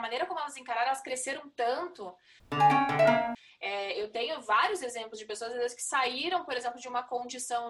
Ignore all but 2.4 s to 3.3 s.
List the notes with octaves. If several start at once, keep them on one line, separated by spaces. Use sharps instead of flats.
D3
G#5
C#4 G5
D3
E5
A#3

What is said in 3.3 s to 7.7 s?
é, eu tenho vários exemplos de pessoas vezes, que saíram, por exemplo, de uma condição